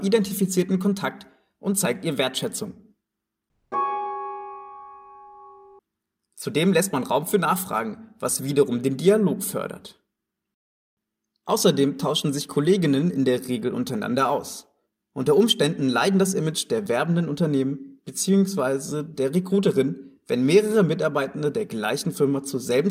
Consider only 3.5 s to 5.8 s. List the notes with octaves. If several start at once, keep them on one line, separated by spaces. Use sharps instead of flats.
G4 G#5 C#6